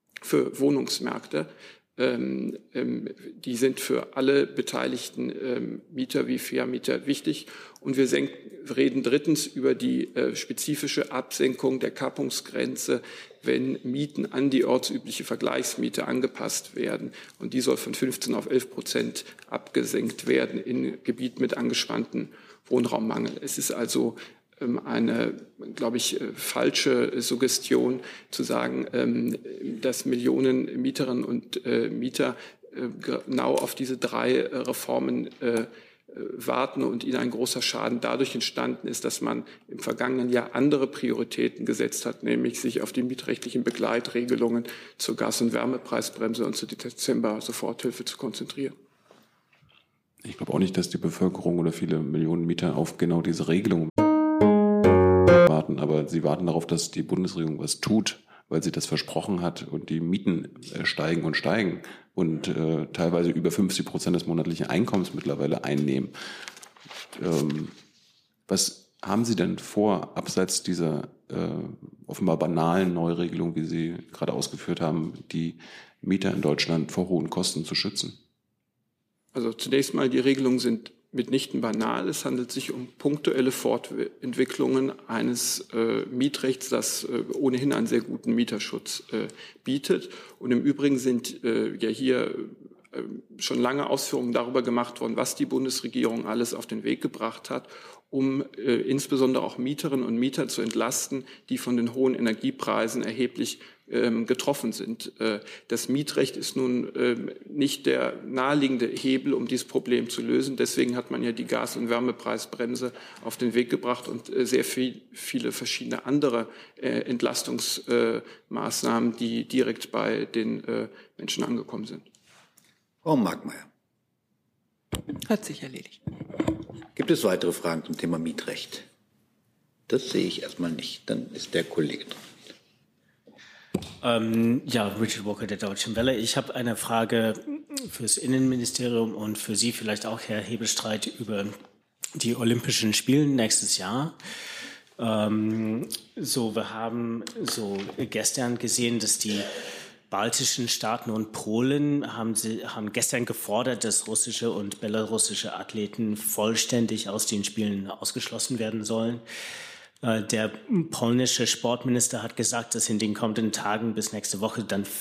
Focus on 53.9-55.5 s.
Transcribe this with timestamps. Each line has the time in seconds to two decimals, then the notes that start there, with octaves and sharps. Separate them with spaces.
53.98 D#4
54.41 G#3
54.84 F#2
55.28 F3